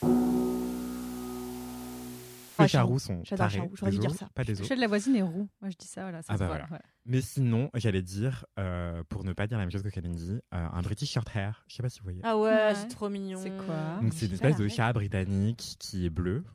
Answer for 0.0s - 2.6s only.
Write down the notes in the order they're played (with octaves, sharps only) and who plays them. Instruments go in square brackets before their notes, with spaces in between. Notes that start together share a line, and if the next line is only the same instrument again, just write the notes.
[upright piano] B1 B2 F#3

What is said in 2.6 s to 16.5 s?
les charroux. charroux sont J'adore les tarés. j'aurais dû dire ça. Pas des Le chat de la voisine est roux. Moi, je dis ça, voilà. ça Ah se bah voit, voilà. voilà. Mais sinon, j'allais dire, euh, pour ne pas dire la même chose que Kalindi, euh, un British Short Hair. Je sais pas si vous voyez. Ah ouais, Ouais. c'est trop mignon. C'est quoi Donc c'est une espèce de chat britannique qui est bleu.